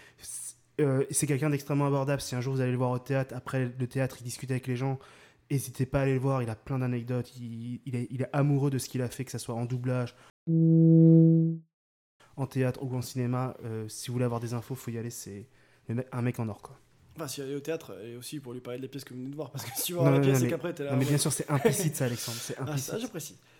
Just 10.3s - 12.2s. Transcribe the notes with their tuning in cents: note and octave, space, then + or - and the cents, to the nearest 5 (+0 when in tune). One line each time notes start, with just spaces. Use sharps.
E3 -15